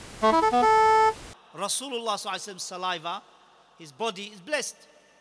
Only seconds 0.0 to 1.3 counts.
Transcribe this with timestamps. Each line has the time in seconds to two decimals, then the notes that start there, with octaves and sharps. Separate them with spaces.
0.22 A3
0.32 E4
0.42 A4
0.52 B3
0.62 A4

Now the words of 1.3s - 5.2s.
Rasulullah Rasulullah's saliva, his body is blessed.